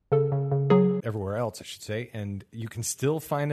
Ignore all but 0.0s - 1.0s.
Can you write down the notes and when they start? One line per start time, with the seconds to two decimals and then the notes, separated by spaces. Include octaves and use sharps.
0.12 C#3 A4
0.32 C#3
0.52 C#3
0.70 F#3 G#4